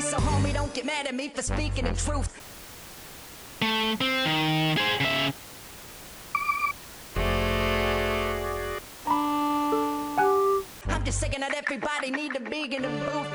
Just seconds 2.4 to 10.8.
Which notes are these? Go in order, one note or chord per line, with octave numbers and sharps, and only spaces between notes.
A3
C4
D#3
G#4 C5
C#3 E5
D6
F1 A3 F#4 G#4 C5 D5
D4 A#5 B5
A4
G4 F#5 G#5 F#6